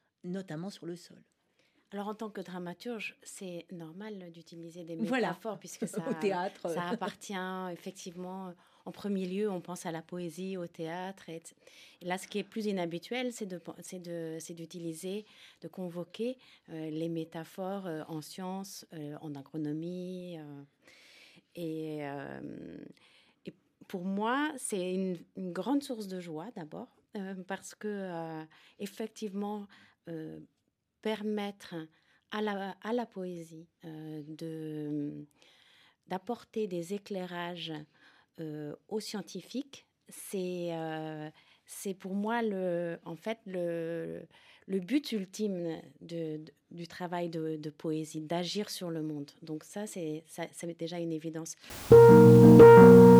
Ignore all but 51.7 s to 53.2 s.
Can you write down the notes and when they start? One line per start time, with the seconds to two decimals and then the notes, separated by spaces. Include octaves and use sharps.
51.91 B2 A#4
52.09 F#3 A#3 D#4
52.25 B2
52.42 F#3 A#3 D#4
52.59 B2 A#4
52.77 F#3 B3
52.94 B2